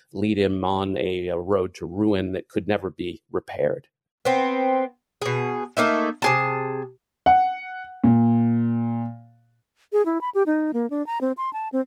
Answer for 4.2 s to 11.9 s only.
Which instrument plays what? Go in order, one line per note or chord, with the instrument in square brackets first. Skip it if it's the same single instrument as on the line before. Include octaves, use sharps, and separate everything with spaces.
[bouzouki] B3 C4
B2 G#4
A3 A#3 D#4 E5
C3 G#4 A5
[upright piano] F#5
A#2
[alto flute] G#4
E4
B5
G4
D#4
A#3
D4
A#5
C4
C6
A5
C4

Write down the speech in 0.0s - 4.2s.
lead him on a, a road to ruin that could never be repaired.